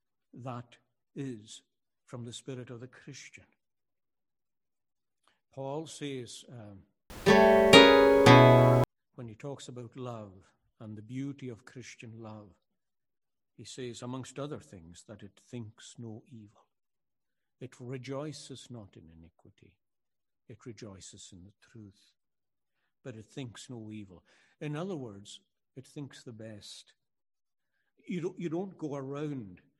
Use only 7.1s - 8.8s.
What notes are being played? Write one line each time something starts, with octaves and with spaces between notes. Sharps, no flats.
G3 A3 C#5
C#4 G#4 A#4 B4
B2 C#4 E4